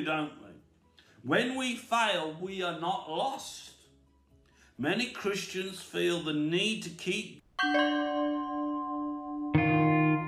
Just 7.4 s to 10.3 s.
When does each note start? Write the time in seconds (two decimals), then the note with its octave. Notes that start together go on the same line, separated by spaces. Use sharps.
7.59 D4 F#5 C#6 D6 G6
7.74 D5 C6
9.55 D#3 F4